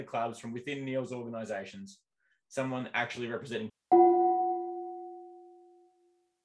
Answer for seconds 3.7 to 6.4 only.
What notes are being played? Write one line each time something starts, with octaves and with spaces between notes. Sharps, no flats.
F4 F#5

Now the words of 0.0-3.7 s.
clubs, from within Neale's organisations, someone actually representing